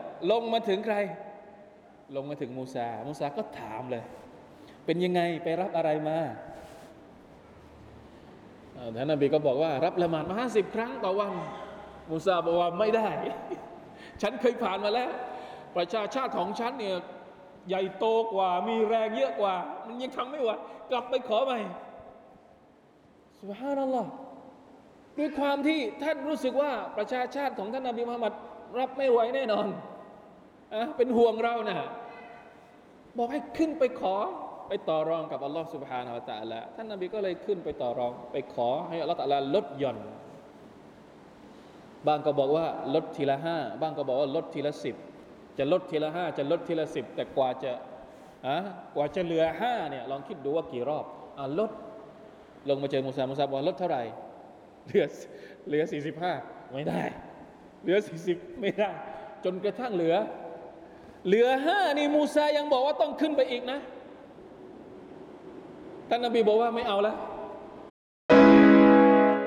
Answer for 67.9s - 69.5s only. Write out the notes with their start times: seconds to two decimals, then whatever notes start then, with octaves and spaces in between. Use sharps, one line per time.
68.30 G#3 C#4 E4 B4 D#5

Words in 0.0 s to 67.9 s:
ลงมาถึงใครลงมาถึงมูซามูซาก็ถามเลยเป็นยังไงไปรับอะไรมาท่านนบีก็บอกว่ารับละหมาดมาห้าสิบครั้งต่อวันมูซาบอกว่าไม่ได้ฉันเคยผ่านมาแล้วประชาชาติของฉันเนี่ยใหญ่โตกว่า มีแรงเยอะกว่า มันยังทำไม่ไหวกลับไปขอใหม่สุภาพนั่นหรอด้วยความที่ท่านรู้สึกว่าประชาชาติของท่านนบีมุฮัมมัดรับไม่ไหวแน่นอนอะเป็นห่วงเรานะบอกให้ขึ้นไปขอไปต่อรองกับอัลลอฮ์สุบฮานาอัลตะละท่านนบีก็เลยขึ้นไปต่อรอง ไปขอให้อัลลอฮ์ตะลาลดหย่อนบางก็บอกว่าลดทีละห้าบางก็บอกว่าลดทีละสิบจะลดทีละห้าจะลดทีละสิบแต่กว่าจะอะกว่าจะเหลือห้าเนี่ยลองคิดดูว่ากี่รอบอะลดลงมาเจอมูซามูซาบอกลดเท่าไหร่เหลือเหลือสี่สิบห้าไม่ได้เหลือสี่สิบไม่ได้จนกระทั่งเหลือเหลือห้านี่มูซายังบอกว่าต้องขึ้นไปอีกนะท่านนบีบอกว่าไม่เอาแล้ว